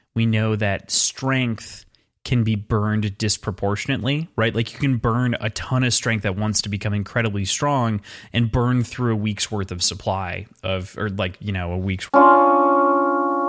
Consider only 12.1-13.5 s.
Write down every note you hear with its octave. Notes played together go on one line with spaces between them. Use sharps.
C#4 D4 F4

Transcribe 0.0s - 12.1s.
we know that strength can be burned disproportionately, right? Like you can burn a ton of strength at once to become incredibly strong and burn through a week's worth of supply of, or like, you know, a week's